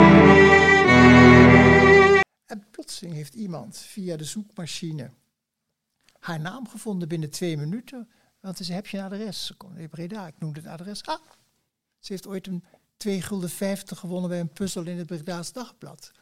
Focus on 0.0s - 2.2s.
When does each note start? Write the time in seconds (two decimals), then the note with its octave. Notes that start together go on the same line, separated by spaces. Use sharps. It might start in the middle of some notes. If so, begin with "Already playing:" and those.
Already playing: E2 D3 G3 E4
0.23 G4
0.86 E2 B2 G3 F#4
1.50 G4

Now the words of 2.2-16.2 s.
En plotseling heeft iemand via de zoekmachine haar naam gevonden binnen twee minuten. Want ze heb je een adres. Ze komt in Breda, ik noemde het adres. Ah, ze heeft ooit een 2 gulden 50 gewonnen bij een puzzel in het Breda's Dagblad.